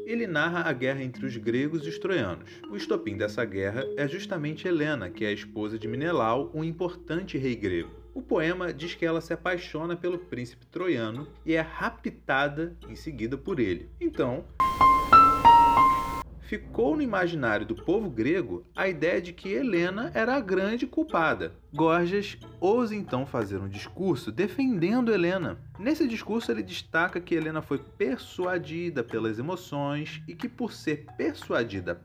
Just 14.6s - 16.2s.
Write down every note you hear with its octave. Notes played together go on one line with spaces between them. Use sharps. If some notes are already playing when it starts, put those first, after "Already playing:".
Already playing: C6
C6
E6
A#5
C6